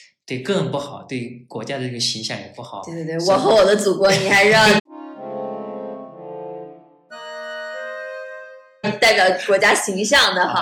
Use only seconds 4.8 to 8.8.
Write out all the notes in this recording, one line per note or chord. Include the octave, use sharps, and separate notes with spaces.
C#4 D#4 F4
C#3 F3 G#3 A3 C4
D3 E3 F3
A#3 D#5 F#6
C5